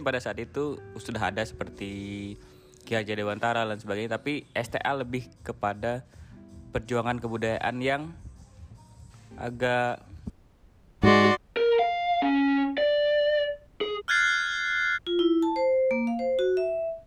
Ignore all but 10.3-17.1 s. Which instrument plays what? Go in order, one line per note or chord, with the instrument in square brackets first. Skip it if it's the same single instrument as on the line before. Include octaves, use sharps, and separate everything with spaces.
[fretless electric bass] G#2 G#3 [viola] F#4 C6 [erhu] D5
[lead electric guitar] A#4
F5
C#4
D5
G#4
[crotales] F6 F#6 G#6 A6 C7
[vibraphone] F4
E4
A5
C5
A#3
F5
C5
F#4
E5